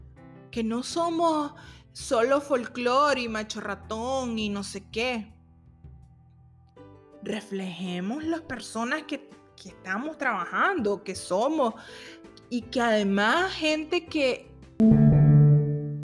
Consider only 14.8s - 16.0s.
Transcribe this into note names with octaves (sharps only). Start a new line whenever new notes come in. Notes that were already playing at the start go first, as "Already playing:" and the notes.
Already playing: A3
D3
D3